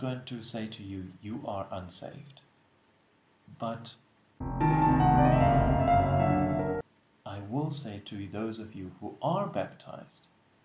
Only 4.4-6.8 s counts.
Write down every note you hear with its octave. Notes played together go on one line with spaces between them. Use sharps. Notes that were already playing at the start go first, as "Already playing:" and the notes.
Already playing: F1
D#3 A5
G#5
F1 A5
F#5
F1 D5
D#5
E5
F#1 F5
F#1
E5
F5
F#2 E5
D3 E5
D3
A#4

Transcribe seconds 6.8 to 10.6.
I will say to those of you who are baptized,